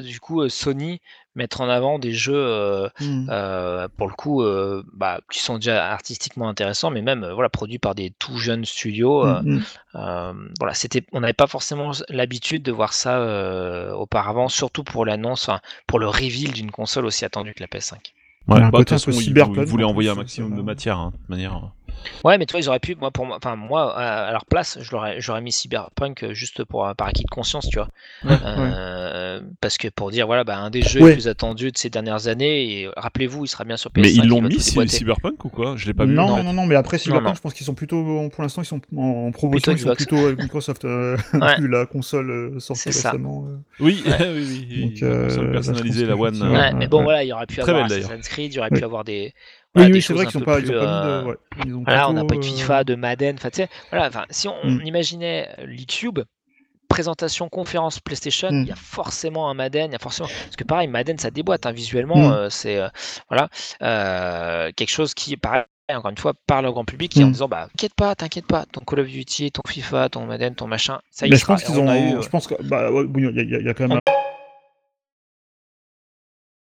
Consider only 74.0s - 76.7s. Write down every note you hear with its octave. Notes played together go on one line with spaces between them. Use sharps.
C#5 G#5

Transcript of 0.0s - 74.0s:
du coup Sony mettre en avant des jeux. euh, Hmm. euh, pour le coup, euh, bah, qui sont déjà artistiquement intéressants, mais même euh, voilà, produits par des tout jeunes studios. euh, Hmm, hmm. euh, voilà, c'était, on n'avait pas forcément l'habitude de voir ça euh, auparavant, surtout pour l'annonce, pour le reveal d'une console aussi attendue que la PS5. Il y a un bah, de toute façon, ils, voulaient envoyer un maximum de matière, hein, de manière. Ouais, mais tu vois, ils auraient pu, moi, pour moi, enfin, moi, à, leur place, je l'aurais, j'aurais mis Cyberpunk euh, juste pour euh, par acquis de conscience, tu vois. Ouais, Euh, Parce que pour dire, voilà, bah, un des jeux Ouais. les plus attendus de ces dernières années, et euh, rappelez-vous, il sera bien sur PS5. Mais ils il l'ont mis. Cyberpunk ou quoi? Je l'ai pas vu. non, en non, fait. non, non, mais après, Cyberpunk, non. je pense qu'ils sont plutôt, pour l'instant, ils sont en, en promotion, Plutôt ils sont plutôt avec Microsoft, euh, Ouais. vu la console euh, sortie récemment. euh. Oui, Ouais. oui, oui, oui. Donc, La euh, console personnalisée, la One. euh, mais bon, ouais. voilà, il y aurait pu Très avoir belle, d'ailleurs. Assassin's Creed, il y aurait pu avoir des. Oui, voilà, oui, c'est vrai qu'ils ont peu pas, ils plus, ont pas euh, mis de, ouais. Ils ont Voilà, on n'a pas eu de euh, FIFA, de Madden, enfin, voilà, si on, on Mm. imaginait l'E-Cube, présentation, conférence PlayStation, il Mm. y a forcément un Madden, il y a forcément. Parce que pareil, Madden, ça déboîte, hein, visuellement, Mm. euh, c'est. euh, voilà, euh, quelque chose qui, pareil, encore une fois, parle au grand public en Mm. disant, bah, t'inquiète pas, t'inquiète pas, ton Call of Duty, ton FIFA, ton Madden, ton machin, ça y Mais je pense qu'ils on ont, a eu. euh, je pense que, bah, ouais, il y, a- y y quand même on un